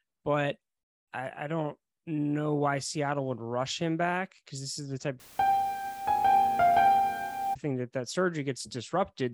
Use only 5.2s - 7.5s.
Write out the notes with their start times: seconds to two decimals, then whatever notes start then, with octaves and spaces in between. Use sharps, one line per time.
5.39 G5
6.07 G#5
6.24 G5
6.59 F5
6.77 G5